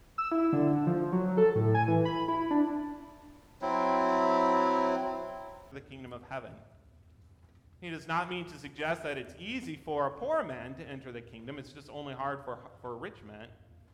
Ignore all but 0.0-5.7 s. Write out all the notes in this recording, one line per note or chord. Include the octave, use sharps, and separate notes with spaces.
E6
E4
D3
F3
F#3
A4
A2
G#5
E3
B5
E4
D4
F#3 C4 E4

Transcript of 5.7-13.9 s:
the kingdom of heaven. He does not mean to suggest that it's easy for a poor man to enter the kingdom. It's just only hard for, for rich men.